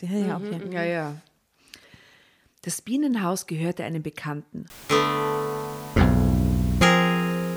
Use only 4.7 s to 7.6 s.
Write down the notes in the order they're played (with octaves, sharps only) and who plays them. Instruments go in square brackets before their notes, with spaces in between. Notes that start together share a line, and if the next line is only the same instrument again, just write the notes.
[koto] D3 A3 B3
[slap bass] B1 F2 G#2
[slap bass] F3 [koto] C4 G#4 A#4